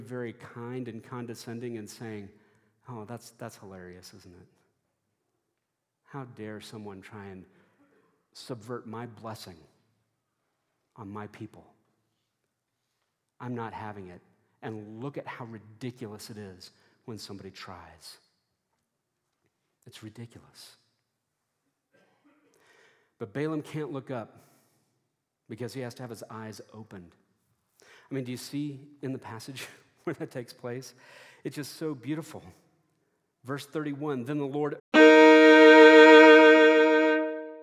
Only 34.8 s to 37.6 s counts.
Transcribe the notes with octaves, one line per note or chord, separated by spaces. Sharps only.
D#4 A#4